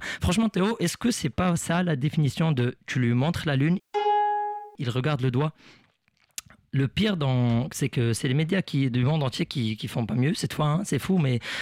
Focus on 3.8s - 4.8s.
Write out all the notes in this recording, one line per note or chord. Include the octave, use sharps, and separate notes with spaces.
G#4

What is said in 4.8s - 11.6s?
il regarde le doigt le pire, c'est que c'est les médias du monde entier qui, font pas mieux cette fois. Hein. c'est fou, mais